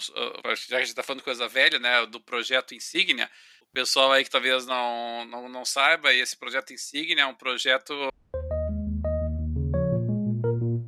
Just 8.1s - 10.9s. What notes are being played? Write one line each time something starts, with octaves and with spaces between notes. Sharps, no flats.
D#2 C5
D#2 D#5
G#3
D#2
D#2 D#5
D#2
D#2
C#3
F3 C#5
A#2
G#3
A#2
A#2 A#4
A#2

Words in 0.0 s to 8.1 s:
Já que a gente tá falando coisa velha, né? Do projeto Insignia. O pessoal aí que talvez não, não, não saiba, esse projeto Insignia é um projeto